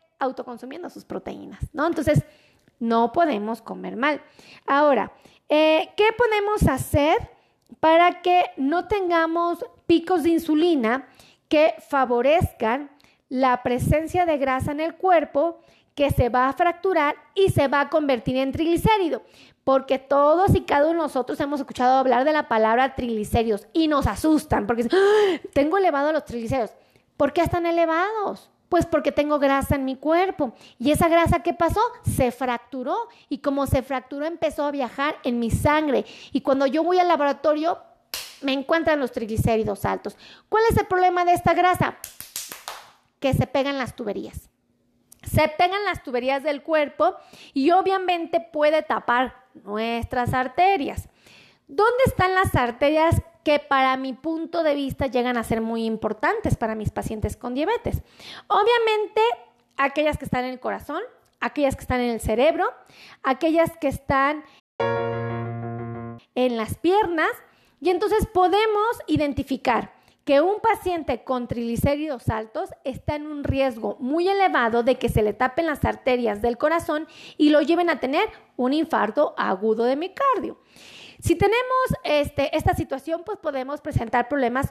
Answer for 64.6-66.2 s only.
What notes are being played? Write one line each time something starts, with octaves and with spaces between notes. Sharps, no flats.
A#2 A#4 C#5
A#2
A#2
A#2
A#2
A#2
A#2
A#2